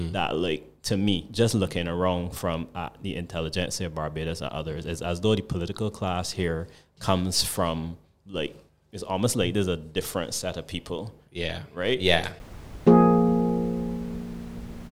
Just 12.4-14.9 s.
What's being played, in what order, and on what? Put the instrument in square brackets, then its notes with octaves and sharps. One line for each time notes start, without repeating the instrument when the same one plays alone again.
[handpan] F3 A#3 G#4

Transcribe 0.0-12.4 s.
that, like, to me, just looking around from uh, the intelligentsia of Barbados and others, is as though the political class here comes from, like, it's almost like there's a different set of people Yeah. right? Yeah.